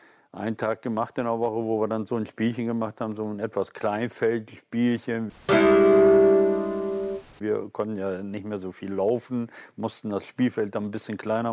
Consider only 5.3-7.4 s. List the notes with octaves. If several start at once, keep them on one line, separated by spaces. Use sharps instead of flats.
G3 G#3 D4 E4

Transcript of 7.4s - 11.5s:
Wir konnten ja nicht mehr so viel laufen, mussten das Spielfeld dann ein bisschen kleiner